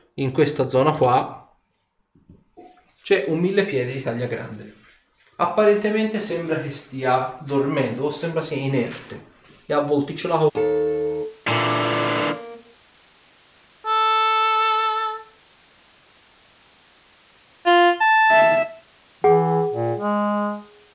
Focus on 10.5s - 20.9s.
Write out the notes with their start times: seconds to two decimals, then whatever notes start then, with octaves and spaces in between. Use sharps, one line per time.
10.55 D#2 A4
11.47 A#2 D3 E3
12.18 A#3
13.86 A4
17.66 F4
18.01 A5
18.32 E5
19.24 E3 G#4 F#5
19.72 A#2
19.98 G#3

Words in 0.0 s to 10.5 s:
in questa zona qua c'è un mille piedi di taglia grande. Apparentemente sembra che stia dormendo o sembra sia inerte. È avvolticciolato